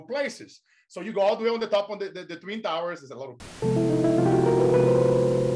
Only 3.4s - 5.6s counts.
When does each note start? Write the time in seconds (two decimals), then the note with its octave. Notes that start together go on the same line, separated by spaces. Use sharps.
3.62 C3 F3 G#3 B3 A4
3.76 E4
3.90 D#4
4.04 E4
4.18 C3 F3 G#3 B3 F4
4.26 G4
4.31 F#4
4.46 A#4
4.60 B4
4.73 C3 F3 G#3 B3 B4
4.87 C5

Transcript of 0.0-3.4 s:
places. So you go all the way on the top on the, the, the Twin Towers, there's a lot of